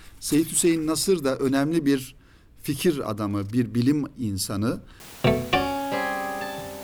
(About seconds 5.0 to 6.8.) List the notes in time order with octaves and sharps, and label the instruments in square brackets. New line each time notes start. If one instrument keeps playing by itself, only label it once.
[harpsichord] B2 A3
[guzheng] C#4 [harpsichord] F#4 D5
[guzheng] G3 C4 G#4
A5